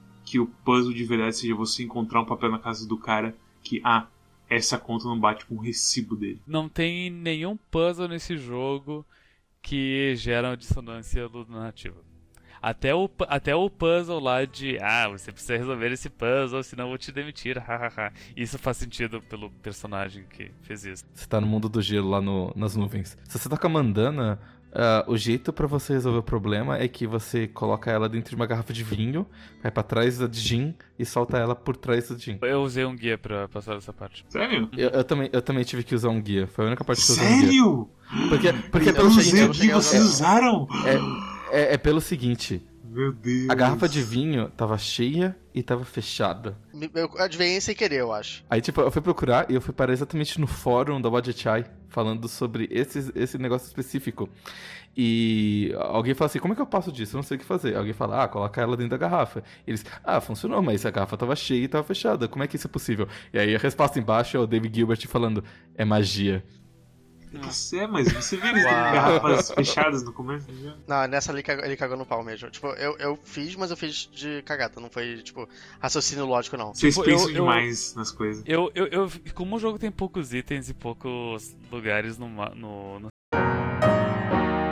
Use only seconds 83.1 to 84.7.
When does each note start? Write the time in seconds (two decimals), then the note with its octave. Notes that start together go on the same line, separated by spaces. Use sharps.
83.32 F#1 E2 B2 F#3 A#4
83.82 A#1 G#2 F#3 D#5
84.31 D#2 D#3 F#3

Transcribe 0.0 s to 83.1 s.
que o puzzle de verdade seja você encontrar um papel na casa do cara que, ah, essa conta não bate com o recibo dele. Não tem nenhum puzzle nesse jogo que gera uma dissonância narrativa. Até o, até o puzzle lá de ah, você precisa resolver esse puzzle, senão eu vou te demitir. hahaha. Isso faz sentido pelo personagem que fez isso. Você tá no mundo do gelo lá no- nas nuvens. Se você tá com a mandana, ah, o jeito pra você resolver o problema é que você coloca ela dentro de uma garrafa de vinho, vai pra trás da gin e solta ela por trás do gin. Eu usei um guia pra passar essa parte. Sério? Eu, eu também, eu também tive que usar um guia. Foi a única parte que eu usei um guia. Sério? Porque, porque é eu pelo não seguinte. o que vocês usar. usaram. É, é pelo seguinte. Meu Deus. A garrafa de vinho tava cheia e tava fechada. Eu adivinhei sem querer, eu acho. Aí, tipo, eu fui procurar e eu fui parar exatamente no fórum da Wadjechai, falando sobre esse, esse negócio específico. E alguém fala assim, como é que eu passo disso? Eu não sei o que fazer. Alguém fala, ah, coloca ela dentro da garrafa. Eles, ah, funcionou, mas a garrafa tava cheia e tava fechada. Como é que isso é possível? E aí a resposta embaixo é o David Gilbert falando, é magia. Você é, mas você viu eles Uau. garrafas fechadas no começo do jogo? Não, nessa ele cagou, ele cagou no pau mesmo. Tipo, eu, eu fiz, mas eu fiz de cagada. Não foi, tipo, raciocínio lógico, não. Vocês Tipo, pensam eu- eu- demais nas coisas. Eu, eu, eu, como o jogo tem poucos itens e poucos lugares no, no, no